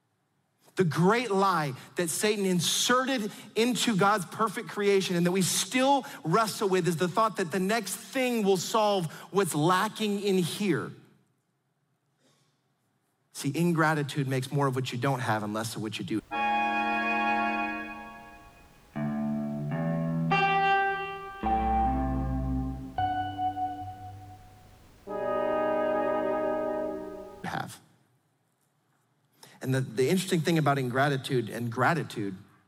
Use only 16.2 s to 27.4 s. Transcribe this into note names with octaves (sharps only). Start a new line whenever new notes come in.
A#2 A3 D#4 C#5 F5 G#5
D2
E2
G4
B1 A2 G5
C3
G2 F#5
B2 G3 D#4 G#4